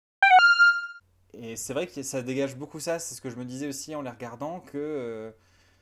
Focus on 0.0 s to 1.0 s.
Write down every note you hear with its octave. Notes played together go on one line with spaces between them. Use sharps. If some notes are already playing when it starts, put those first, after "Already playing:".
G5
F#5
F6